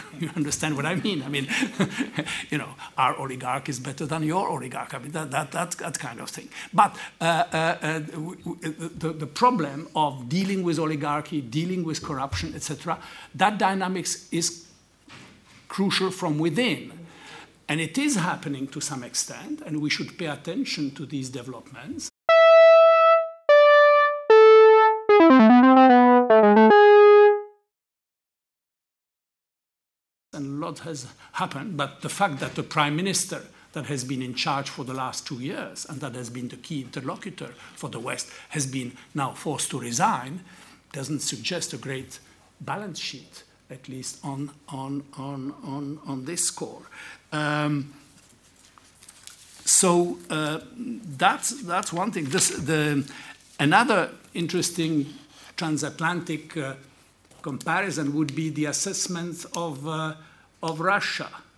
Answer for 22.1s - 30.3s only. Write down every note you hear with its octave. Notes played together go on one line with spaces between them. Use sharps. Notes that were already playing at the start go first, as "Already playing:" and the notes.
E5
D5
A4
G#4
E4
C4
A3
B3
C4
C4
B3
A3
G#3
A3
G#4